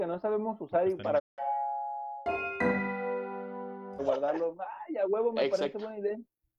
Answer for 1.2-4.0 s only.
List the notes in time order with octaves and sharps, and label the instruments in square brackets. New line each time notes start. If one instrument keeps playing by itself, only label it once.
[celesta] C#5 F5 G#5
[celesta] G4 F6 D#7 [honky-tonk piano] F5
[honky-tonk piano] G3 B3 B6